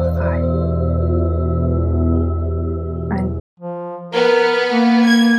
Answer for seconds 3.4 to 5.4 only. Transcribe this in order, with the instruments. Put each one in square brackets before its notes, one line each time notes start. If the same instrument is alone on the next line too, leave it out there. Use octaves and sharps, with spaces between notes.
[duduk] F3
[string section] B3 [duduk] A#4
[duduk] A#3
[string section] G#6